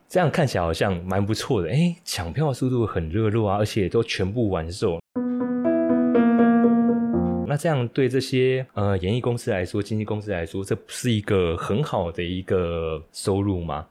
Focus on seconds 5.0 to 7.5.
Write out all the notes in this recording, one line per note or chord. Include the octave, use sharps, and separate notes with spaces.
B3
B3
E4
B3
A#3
A#3
A#3
A#3
F2